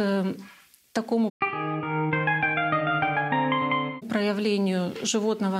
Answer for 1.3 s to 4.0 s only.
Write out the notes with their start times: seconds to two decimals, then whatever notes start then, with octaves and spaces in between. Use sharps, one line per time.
1.42 G4
1.53 D#3 G#4
1.83 D#3 A#4
2.13 D#3 C5
2.27 G#5
2.43 D#3 G5
2.57 F5
2.72 D3 D#5
2.87 F5
3.02 D3 G5
3.17 G#5
3.32 C4 A#5
3.52 C6
3.61 D3
3.71 C6